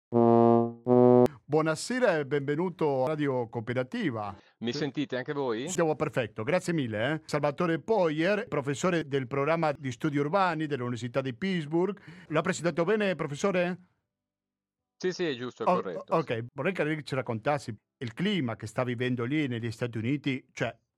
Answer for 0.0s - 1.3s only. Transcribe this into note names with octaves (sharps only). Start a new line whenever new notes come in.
A#2
B2